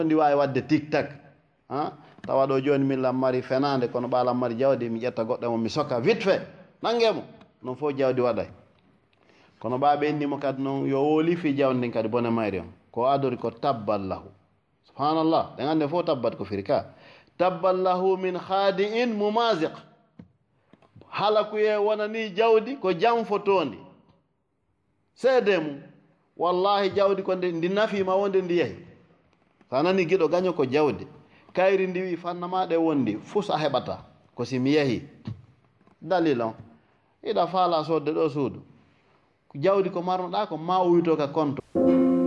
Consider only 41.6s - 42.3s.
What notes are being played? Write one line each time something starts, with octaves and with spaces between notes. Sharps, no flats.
F3 C4 F4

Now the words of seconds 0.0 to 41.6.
ndi wawi wadde tic tac a tawa ɗo joni millam mari fenade kono ɓaalam mari jawdi mi ƴetta goɗɗo mo mi sokka vite fait nanguemo noon fof jawdi waɗay. Kono ɓaɓe indimo kadi noon yo wooli fi jawdi ndin kadi bone mayri on. Ko adori ko tabballahu subhanallah ɗe gande fof tabbat ko firi ka. Tabballahu min haadi in mumasiq halakuye wonani jawdi ko janfotondi. Seede mum wallahi jawdi ko ndi nafima wonde ndi yehi. So nani giɗo gaño ko jawdi. Kayri ndi wi fannamaɗe wondi fus a heɓata ko simi yehi. Dalil on iɗa faala sodde ɗo suudu. Jawdi ko marnoɗa ko ma uyto ka compte